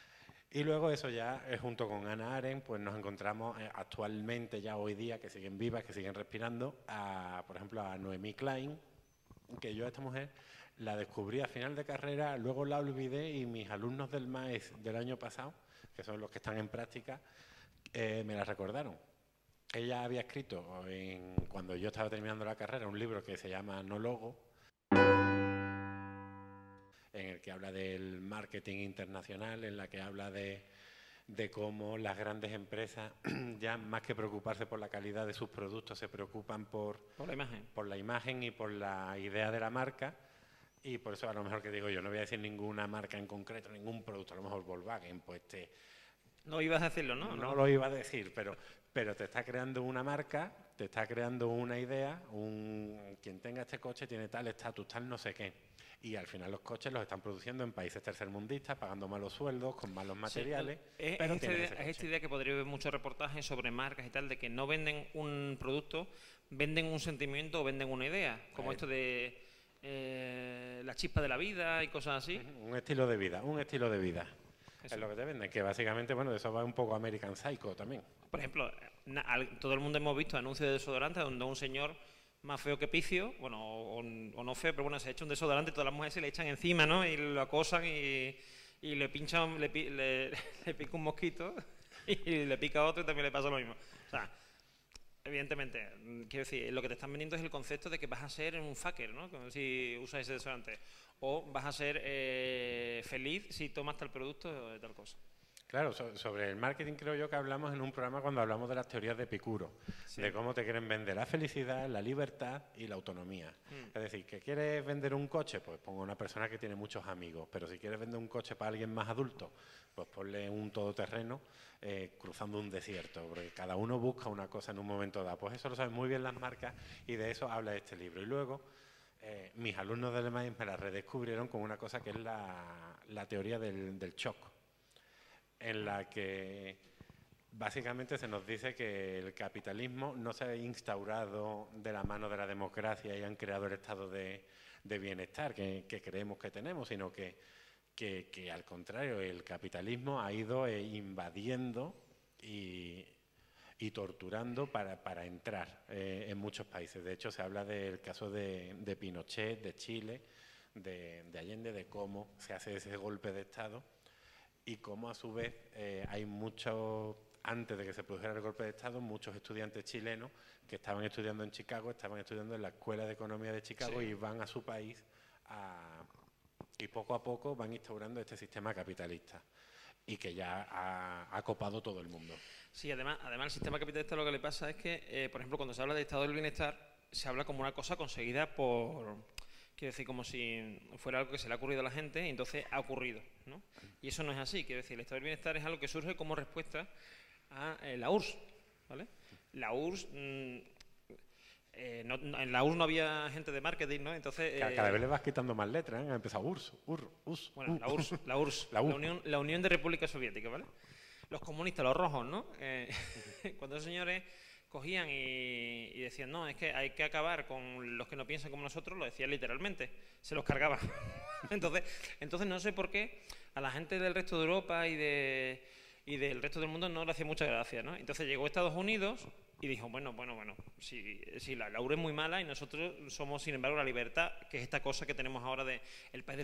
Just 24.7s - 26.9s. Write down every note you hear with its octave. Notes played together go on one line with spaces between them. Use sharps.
G2 B4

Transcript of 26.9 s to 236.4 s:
en el que habla del marketing internacional, en la que habla de, de cómo las grandes empresas, ya más que preocuparse por la calidad de sus productos, se preocupan por, Por la imagen. por la imagen y por la idea de la marca. Y por eso a lo mejor que digo yo, no voy a decir ninguna marca en concreto, ningún producto, a lo mejor Volkswagen, pues te, No ibas a decirlo, ¿no? no, lo iba a decir, pero, pero te está creando una marca, te está creando una idea, un, quien tenga este coche tiene tal estatus, tal no sé qué. Y al final los coches los están produciendo en países tercermundistas, pagando malos sueldos, con malos materiales. Sí, es, pero es esta tienen idea, es esta idea que podría haber muchos reportajes sobre marcas y tal, de que no venden un producto, venden un sentimiento o venden una idea. Como Ahí. esto de eh, la chispa de la vida y cosas así. Un estilo de vida, un estilo de vida. Eso. Es lo que te venden, que básicamente, bueno, de eso va un poco American Psycho también. Por ejemplo, todo el mundo hemos visto anuncios de desodorantes donde un señor más feo que picio, bueno, o, o- no feo, pero bueno, se echa un desodorante y todas las mujeres se le echan encima, ¿no? Y lo acosan y, y le pinchan, le, le- le pica un mosquito y le pica otro y también le pasa lo mismo. O sea, evidentemente, mm, quiero decir, lo que te están vendiendo es el concepto de que vas a ser un fucker, ¿no? Si usas ese desodorante. O vas a ser eh, feliz si tomas tal producto o tal cosa. Claro, sobre el marketing creo yo que hablamos en un programa cuando hablamos de las teorías de Epicuro, de cómo te quieren vender la felicidad, la libertad y la autonomía. Mm. Es decir, que quieres vender un coche, pues pongo una persona que tiene muchos amigos, pero si quieres vender un coche para alguien más adulto, pues ponle un todoterreno eh, cruzando un desierto, porque cada uno busca una cosa en un momento dado. Pues eso lo saben muy bien las marcas y de eso habla este libro. Y luego, eh, mis alumnos del MAIS me la redescubrieron con una cosa que es la, teoría del, del shock en la que básicamente se nos dice que el capitalismo no se ha instaurado de la mano de la democracia y han creado el estado de, bienestar que, creemos que tenemos, sino que, que, al contrario, el capitalismo ha ido eh, invadiendo y, torturando para, entrar eh, en muchos países. De hecho, se habla del caso de, Pinochet, de Chile, de, de Allende, de cómo se hace ese golpe de Estado y cómo a su vez eh, hay muchos, antes de que se produjera el golpe de Estado, muchos estudiantes chilenos que estaban estudiando en Chicago, estaban estudiando en la Escuela de Economía de Chicago y van a su país y poco a poco van instaurando este sistema capitalista y que ya ha, copado todo el mundo. Sí, además, además el sistema capitalista lo que le pasa es que, eh, por ejemplo, cuando se habla de estado del bienestar, se habla como una cosa conseguida por, quiero decir, como si fuera algo que se le ha ocurrido a la gente y entonces ha ocurrido, ¿no? Y eso no es así, quiero decir, el estado del bienestar es algo que surge como respuesta a eh, la URSS, ¿vale? La URSS... Mm, eh, en la URSS no había gente de marketing, ¿no? Entonces... cada, vez le vas quitando más letras, ¿eh? Ha empezado URSS, URSS, URSS. Bueno, la URSS, la URSS, la, Unión, la Unión de República Soviética, ¿vale? Los comunistas, los rojos, ¿no? Eh, cuando esos señores cogían y, decían, no, es que hay que acabar con los que no piensan como nosotros, lo decían literalmente, se los cargaban. entonces, entonces no sé por qué a la gente del resto de Europa y, de, y del resto del mundo no le hacía mucha gracia, ¿no? Entonces llegó Estados Unidos y dijo, bueno, bueno, bueno, si, si la Laura es muy mala y nosotros somos, sin embargo, la libertad, que es esta cosa que tenemos ahora de el país de